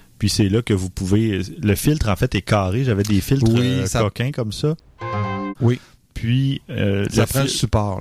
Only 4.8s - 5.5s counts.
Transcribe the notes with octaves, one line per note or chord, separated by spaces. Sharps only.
A#2 C5
G#2
G2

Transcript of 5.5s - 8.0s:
Oui. Puis euh, Ça le support.